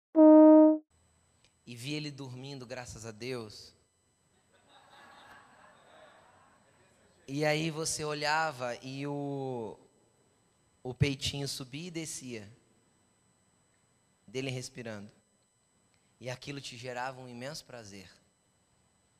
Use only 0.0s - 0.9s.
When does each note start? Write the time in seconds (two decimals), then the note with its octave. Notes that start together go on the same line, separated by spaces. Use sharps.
0.17 D#4